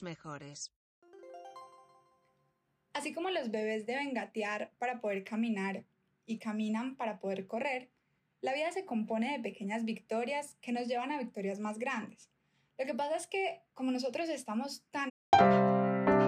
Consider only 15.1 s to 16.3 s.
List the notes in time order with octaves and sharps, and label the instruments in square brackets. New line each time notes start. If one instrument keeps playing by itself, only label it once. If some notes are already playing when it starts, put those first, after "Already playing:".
[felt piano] G5
[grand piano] C3 G3 C4 [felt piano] F5
[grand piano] C3 G3 D4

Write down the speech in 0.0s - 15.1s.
mejores. Así como los bebés deben gatear para poder caminar y caminan para poder correr, la vida se compone de pequeñas victorias que nos llevan a victorias más grandes. Lo que pasa es que como nosotros estamos tan